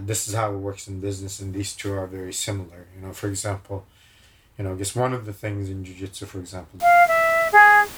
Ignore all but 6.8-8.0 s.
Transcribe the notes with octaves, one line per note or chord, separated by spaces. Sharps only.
F5
E5
G#4